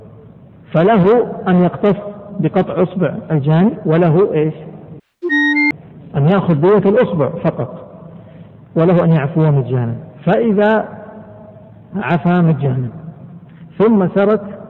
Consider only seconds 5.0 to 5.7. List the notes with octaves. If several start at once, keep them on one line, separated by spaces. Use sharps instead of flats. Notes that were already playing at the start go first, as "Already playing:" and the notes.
F4
D4 A#6
C7